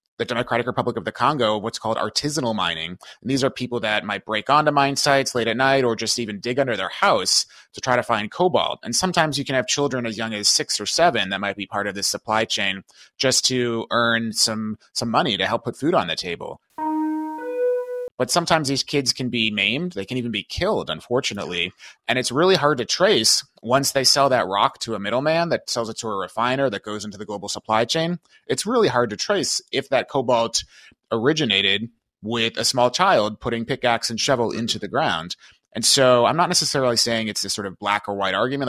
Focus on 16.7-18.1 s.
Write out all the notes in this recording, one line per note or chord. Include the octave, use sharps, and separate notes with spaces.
D#4
B4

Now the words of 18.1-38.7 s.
But sometimes these kids can be maimed. They can even be killed, unfortunately. And it's really hard to trace once they sell that rock to a middleman that sells it to a refiner that goes into the global supply chain. It's really hard to trace if that cobalt originated with a small child putting pickaxe and shovel into the ground. And so I'm not necessarily saying it's this sort of black or white argument.